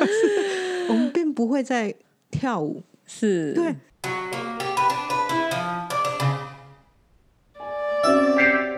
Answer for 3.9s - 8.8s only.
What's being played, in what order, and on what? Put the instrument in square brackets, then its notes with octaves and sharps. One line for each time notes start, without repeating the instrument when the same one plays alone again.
[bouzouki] F#3
A#3
G4
B4
D4
B4
E4
F3
D5
D4
C#3
[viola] D5 [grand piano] G#5
[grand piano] C4 C#4 F#4 [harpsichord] E5
[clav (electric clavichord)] G4 C5 C#5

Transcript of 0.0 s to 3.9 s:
我们并不会在跳舞，是对。